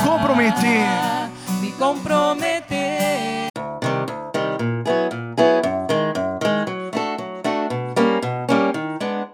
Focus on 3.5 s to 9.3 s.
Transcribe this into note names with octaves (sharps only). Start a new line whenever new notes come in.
D2
C3 D#3 G3
D2
C3 D#3 G3
A#2
F#3 B3 E4 G#4
A#2
F#3 B3 E4 G#4
F#2
D#3 G#3
F#2
D#3 G#3
F#3
A3 D4 F#4 A4
F#3
A3 D4 F#4 A4
B2
G3 A#3 C#4
B2
G3 A#3 C#4
D#3
G#3 B3 D4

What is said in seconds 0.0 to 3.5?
Comprometer. Me comprometer.